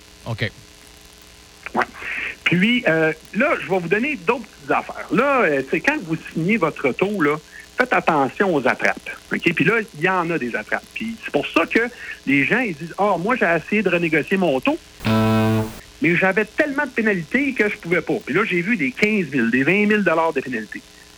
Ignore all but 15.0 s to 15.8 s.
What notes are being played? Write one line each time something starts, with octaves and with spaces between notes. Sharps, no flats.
A2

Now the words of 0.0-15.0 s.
OK. Ouais. Puis euh, là, je vais vous donner d'autres petites affaires. Là, euh, c'est quand vous signez votre taux, là, faites attention aux attrapes. OK? Puis là, il y en a des attrapes. Puis c'est pour ça que les gens ils disent Ah, moi, j'ai essayé de renégocier mon taux,